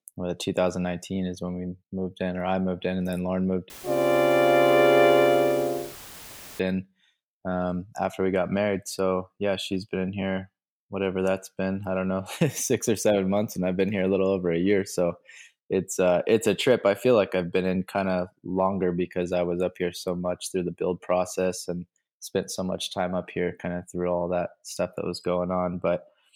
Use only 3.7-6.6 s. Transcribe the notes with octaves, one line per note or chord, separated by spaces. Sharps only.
C#3 C4 F4 G4 G#4 D5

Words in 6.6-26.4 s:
in um, after we got married. So, yeah, she's been in here, whatever that's been, I don't know, six or seven months, and I've been here a little over a year. So, it's uh it's a trip I feel like I've been in kind of longer because I was up here so much through the build process and spent so much time up here kind of through all that stuff that was going on but